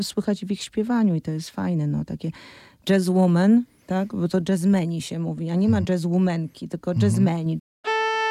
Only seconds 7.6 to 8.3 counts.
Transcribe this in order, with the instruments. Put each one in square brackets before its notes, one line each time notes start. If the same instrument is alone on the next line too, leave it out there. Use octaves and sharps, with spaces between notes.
[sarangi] A4